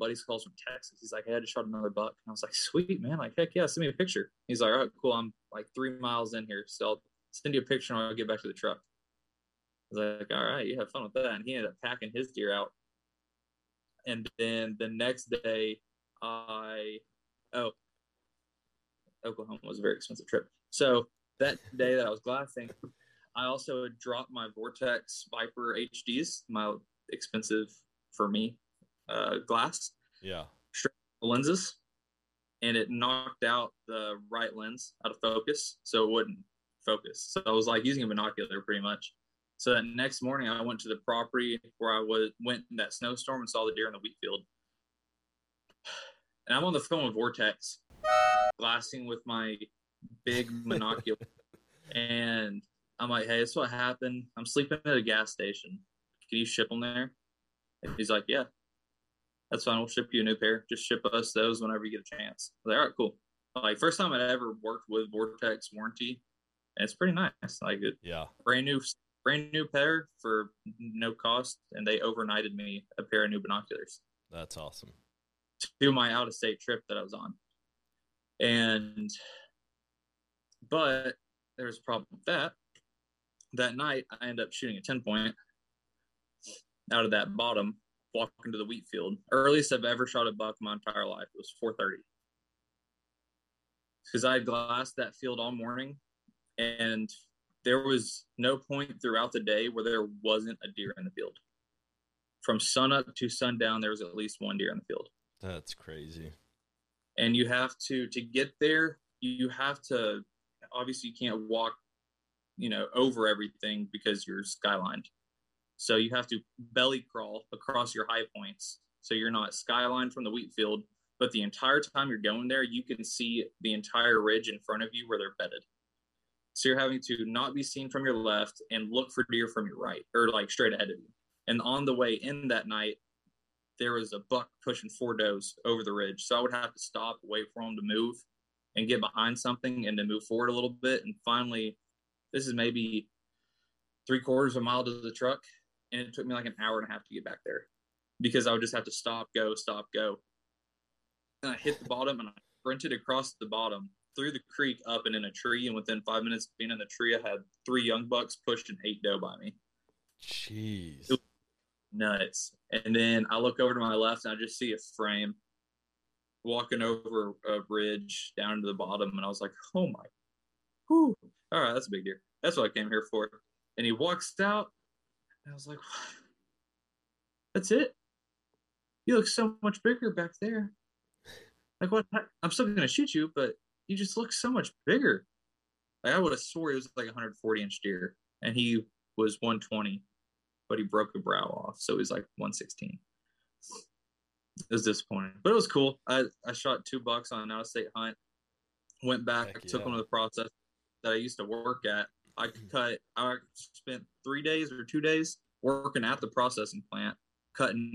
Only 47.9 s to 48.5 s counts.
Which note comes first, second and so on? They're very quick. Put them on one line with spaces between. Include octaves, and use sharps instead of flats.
D#5 F#5 E6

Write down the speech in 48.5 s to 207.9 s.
glassing with my big monocular, and I'm like, "Hey, this is what happened. I'm sleeping at a gas station. Can you ship them there?" And he's like, "Yeah." That's fine. We'll ship you a new pair. Just ship us those whenever you get a chance. I was like, all right, cool. Like first time I'd ever worked with Vortex warranty, and it's pretty nice. Like a Yeah. brand new, brand new pair for no cost, and they overnighted me a pair of new binoculars That's awesome. to my out of state trip that I was on. And but there was a problem with that. That night I ended up shooting a 10 point out of that bottom, walking to the wheat field. Earliest I've ever shot a buck in my entire life. It was 430. Because I glassed that field all morning and there was no point throughout the day where there wasn't a deer in the field. From sunup to sundown, there was at least one deer in the field That's crazy. And you have to to get there you have to obviously you can't walk you know over everything because you're skylined. So you have to belly crawl across your high points. So you're not skylined from the wheat field but the entire time you're going there you can see the entire ridge in front of you where they're bedded. So you're having to not be seen from your left and look for deer from your right or like straight ahead of you. And on the way in that night there was a buck pushing four does over the ridge. So I would have to stop, wait for them to move and get behind something and then move forward a little bit. And finally, this is maybe three quarters of a mile to the truck. And it took me like an hour and a half to get back there because I would just have to stop, go, stop, go. And I hit the bottom and I sprinted across the bottom through the creek up and in a tree. And within five minutes of being in the tree, I had three young bucks pushed an eight doe by me Jeez. Nuts. And then I look over to my left and I just see a frame walking over a bridge down to the bottom. And I was like, oh my, whew. all right, that's a big deer. That's what I came here for. And he walks out. And I was like, that's it. You look so much bigger back there. Like, what? I'm still going to shoot you, but you just look so much bigger. Like, I would have swore he was like 140 inch deer, and he was 120 but he broke a brow off, so he's like 116. It was disappointing, but it was cool. I, I shot two bucks on an out of state hunt. Went back, Heck took yeah. one of the process that I used to work at. I cut. I spent three days or two days working at the processing plant, cutting